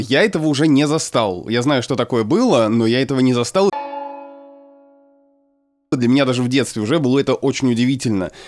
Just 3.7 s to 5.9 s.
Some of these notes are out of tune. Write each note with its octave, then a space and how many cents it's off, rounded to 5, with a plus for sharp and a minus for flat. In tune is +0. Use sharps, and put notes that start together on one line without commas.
C#4 +15 E4 +0 A5 -35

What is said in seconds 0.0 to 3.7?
я этого уже не застал. Я знаю, что такое было, но я этого не застал,